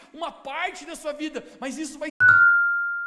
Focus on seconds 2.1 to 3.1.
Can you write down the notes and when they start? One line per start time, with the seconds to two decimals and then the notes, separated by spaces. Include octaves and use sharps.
2.20 F#6
2.29 F6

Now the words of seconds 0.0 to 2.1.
uma parte da sua vida, mas isso vai